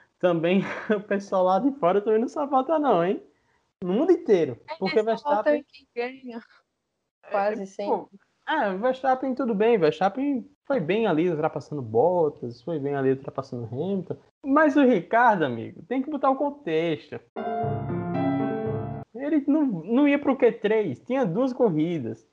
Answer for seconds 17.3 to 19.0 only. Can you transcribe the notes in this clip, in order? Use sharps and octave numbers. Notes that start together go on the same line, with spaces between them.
A3 F5
C#2
F3
C#3 E5 G5
A3
C#2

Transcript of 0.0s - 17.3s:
Também o pessoal lá de fora também não sabe votar, não, hein? No mundo inteiro. É, porque o Verstappen. Quem ganha. Quase é, sempre. é, o Verstappen tudo bem. Verstappen foi bem ali ultrapassando Bottas, foi bem ali ultrapassando Hamilton. Mas o Ricardo, amigo, tem que botar o contexto.